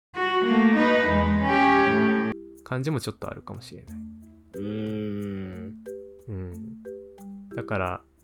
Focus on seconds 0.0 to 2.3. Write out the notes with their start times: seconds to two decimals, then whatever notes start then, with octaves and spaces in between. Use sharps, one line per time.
0.15 F#4
0.45 A3 A#3
0.76 D#4 B4
1.08 E2 G#3
1.42 C#4 G4
1.90 A2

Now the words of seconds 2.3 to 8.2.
感じもちょっとあるかもしれない。うーん。うん。だから、